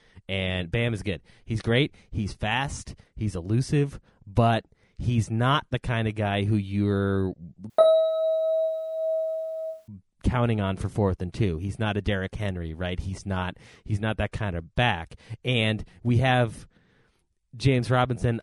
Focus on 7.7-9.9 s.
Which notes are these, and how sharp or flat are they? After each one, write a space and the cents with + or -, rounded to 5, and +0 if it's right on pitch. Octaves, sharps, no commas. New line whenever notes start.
E5 -45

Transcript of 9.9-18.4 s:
counting on for fourth and two. He's not a Derrick Henry, right? He's not he's not that kind of back. And we have James Robinson.